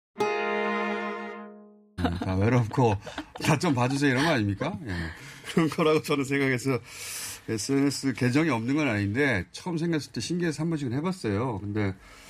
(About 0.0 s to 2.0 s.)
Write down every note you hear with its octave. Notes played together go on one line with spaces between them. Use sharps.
G#3 F4 G#4 A#4